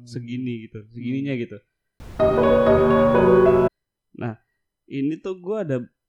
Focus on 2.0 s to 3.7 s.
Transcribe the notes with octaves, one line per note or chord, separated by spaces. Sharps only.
D#2 D#5
B4
C#5
D#2 D#5
C#5
F#3 B4
E5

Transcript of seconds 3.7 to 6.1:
Nah ini tuh gua ada